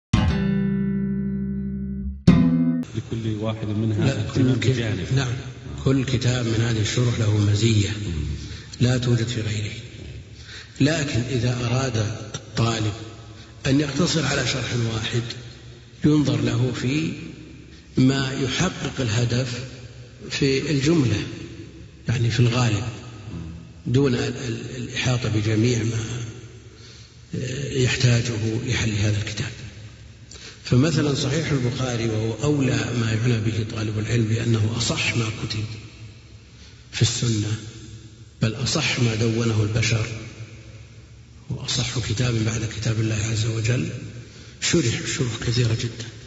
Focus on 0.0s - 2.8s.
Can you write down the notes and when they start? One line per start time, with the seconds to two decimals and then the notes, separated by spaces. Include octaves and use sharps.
0.13 E2 G#2
0.28 C#2 E3 G3
2.27 E3 B3 C4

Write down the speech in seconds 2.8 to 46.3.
لكل واحد منها لا كل نعم. كل كتاب من هذه الشروح له مزية لا توجد في غيره. لكن إذا أراد الطالب أن يقتصر على شرح واحد ينظر له في ما يحقق الهدف في الجملة يعني في الغالب دون الإحاطة بجميع ما يحتاجه لحل هذا الكتاب. فمثلا صحيح البخاري وهو أولى ما يعنى به طالب العلم بأنه أصح ما كتب في السنة بل أصح ما دونه البشر وأصح كتاب بعد كتاب الله عز وجل شرح شروح كثيرة جدا.